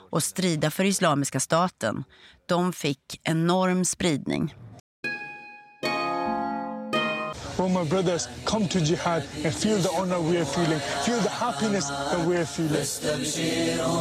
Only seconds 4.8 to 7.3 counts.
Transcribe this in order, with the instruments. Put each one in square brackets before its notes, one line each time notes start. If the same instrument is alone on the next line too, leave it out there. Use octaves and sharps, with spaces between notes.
[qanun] G#5
[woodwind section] F3 C#4 [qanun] D#5 C#6
[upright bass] A3
[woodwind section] D#3 [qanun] D#5 C6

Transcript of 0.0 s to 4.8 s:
och strida för Islamiska staten, de fick enorm spridning.